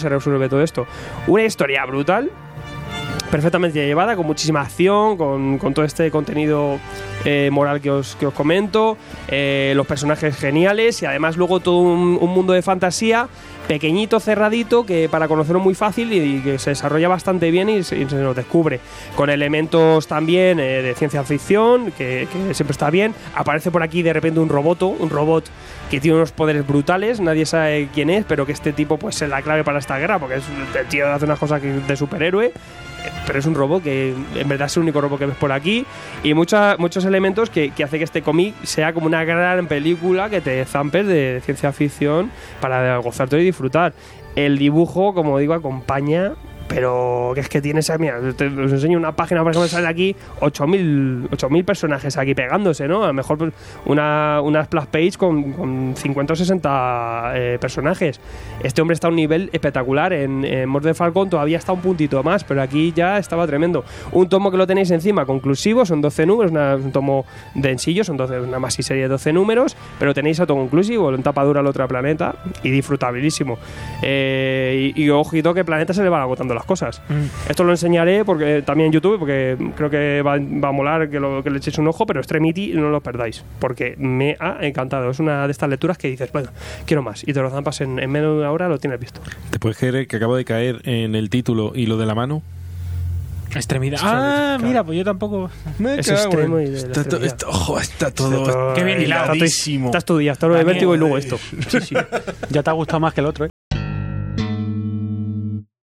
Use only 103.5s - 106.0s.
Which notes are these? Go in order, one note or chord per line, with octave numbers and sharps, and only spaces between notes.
G1 G#2
G#2 A3